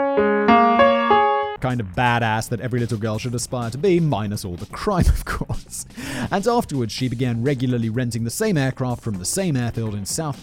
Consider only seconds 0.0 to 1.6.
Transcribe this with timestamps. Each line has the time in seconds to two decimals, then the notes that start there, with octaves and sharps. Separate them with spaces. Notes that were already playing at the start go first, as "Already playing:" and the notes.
Already playing: C#4
0.17 G#3
0.48 A#3
0.79 C#5
1.10 G#4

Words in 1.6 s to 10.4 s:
kind of badass that every little girl should aspire to be, minus all the crime, of course. And afterwards, she began regularly renting the same aircraft from the same airfield in South